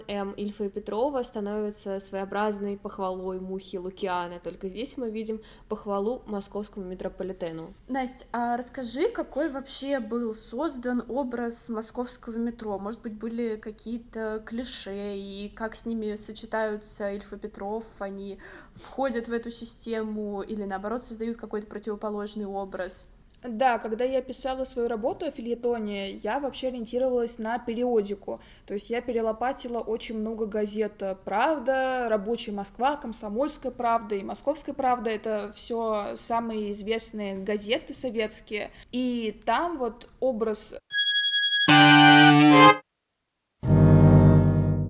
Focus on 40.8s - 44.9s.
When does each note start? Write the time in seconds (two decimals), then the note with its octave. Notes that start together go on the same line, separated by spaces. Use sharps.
40.92 G#6
41.69 D3 G5 F#6
42.52 G#4 C5 C6
43.65 G1 D#3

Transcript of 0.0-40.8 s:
М. Ильфа и Петрова становится своеобразной похвалой Мухи Лукиана, только здесь мы видим похвалу московскому метрополитену. Настя, а расскажи, какой вообще был создан образ московского метро? Может быть, были какие-то клише, и как с ними сочетаются Ильф и Петров, они входят в эту систему или, наоборот, создают какой-то противоположный образ? Да, когда я писала свою работу о фильетоне, я вообще ориентировалась на периодику. То есть я перелопатила очень много газет «Правда», «Рабочая Москва», «Комсомольская правда» и «Московская правда». Это все самые известные газеты советские. И там вот образ